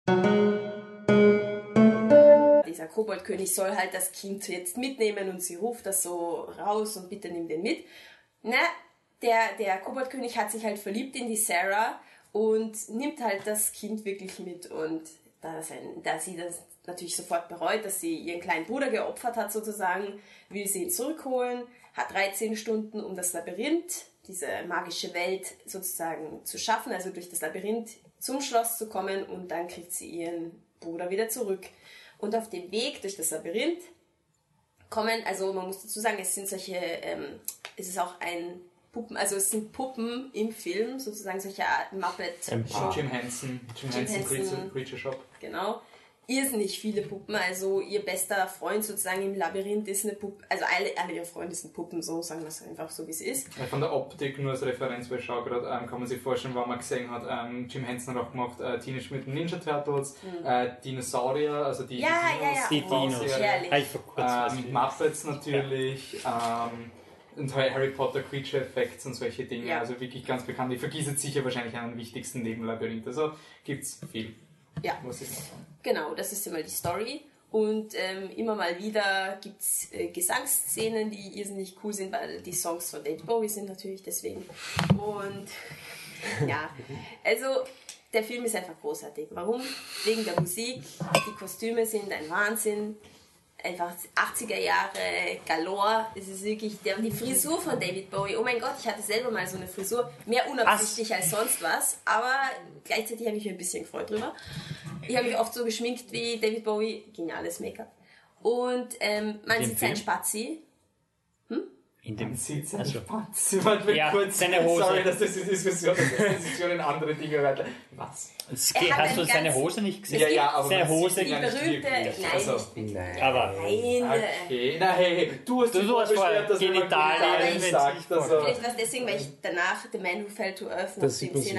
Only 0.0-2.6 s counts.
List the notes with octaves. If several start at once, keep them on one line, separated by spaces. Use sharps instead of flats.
F#3
G#3
G#3
A3
D4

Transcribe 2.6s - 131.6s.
dieser Koboldkönig soll halt das Kind jetzt mitnehmen und sie ruft das so raus und bitte nimm den mit. Na, der, der Koboldkönig hat sich halt verliebt in die Sarah und nimmt halt das Kind wirklich mit und da, sein, da sie das natürlich sofort bereut, dass sie ihren kleinen Bruder geopfert hat sozusagen, will sie ihn zurückholen, hat 13 Stunden, um das Labyrinth, diese magische Welt sozusagen zu schaffen, also durch das Labyrinth zum Schloss zu kommen und dann kriegt sie ihren Bruder wieder zurück. Und auf dem Weg durch das Labyrinth kommen, also man muss dazu sagen, es sind solche, ähm, es ist auch ein Puppen, also es sind Puppen im Film, sozusagen solche Art Muppet Ein Show. Jim Henson, Jim, Jim Henson, Henson. Creature, Creature Shop. Genau. Irrsinnig viele Puppen, also ihr bester Freund sozusagen im Labyrinth ist eine Puppe, also alle, alle ihre Freunde sind Puppen, so sagen wir es einfach so wie es ist. Ja, Von der Optik nur als Referenz, weil ich schaue gerade, ähm, kann man sich vorstellen, was man gesehen hat. Ähm, Jim Henson hat auch gemacht äh, Teenage Mutant Ninja Turtles, äh, Dinosaurier, also die Mhm. Ja, ja, ja. Die Dinos. herrlich. Habe ich vor kurzem was ähm. Muppets natürlich, ähm, und Harry Potter Creature Effects und solche Dinge. Ja. Also wirklich ganz bekannt. Ich vergieße jetzt sicher wahrscheinlich einen wichtigsten neben Labyrinth. Also gibt's viel, Ja. muss ich mal sagen. Genau, das ist immer die Story. Und ähm, immer mal wieder gibt's äh, Gesangsszenen, die irrsinnig cool sind, weil die Songs von David Bowie sind natürlich deswegen. Und ja, also der Film ist einfach großartig. Warum? Wegen der Musik. Die Kostüme sind ein Wahnsinn. Einfach 80er Jahre Galore. Es ist wirklich der, die Frisur von David Bowie. Oh mein Gott, ich hatte selber mal so eine Frisur. Mehr unabsichtlich als sonst was. Aber gleichzeitig habe ich mich ein bisschen gefreut drüber. Ich habe mich oft so geschminkt wie David Bowie. Geniales Make-up. Und ähm, man Den sieht seinen? Spazi. In dem seinen Also- mal Ja, kurz. seine Hose. Sorry, dass das die Diskussion, dass die Diskussion in andere Dinge weiter. Was? Es Er geht- hat Hast du seine Hose nicht gesehen? Ja, ja, aber seine Hose, Die berühmte. Nein, Also, Nein. aber Nein. Okay, na hey, hey, du hast Du- dich hast dass man Genitalien, sagt. Also, Vielleicht war es deswegen, weil ich danach The Man Who Fell to Earth noch Das gesehen